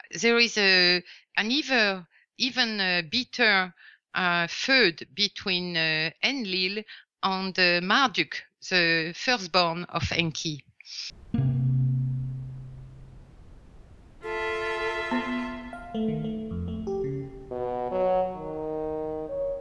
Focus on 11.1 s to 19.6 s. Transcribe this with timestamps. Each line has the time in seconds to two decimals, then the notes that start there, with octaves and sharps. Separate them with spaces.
11.34 C3 A#3
14.23 F4 A4 E5
15.11 B3 C6
15.73 F5
15.95 A3
16.08 D#3
16.24 A3
16.51 F2
16.68 A3
16.87 G4
17.04 C#3
17.51 B2
17.92 F#3
18.35 D#3
19.29 C#5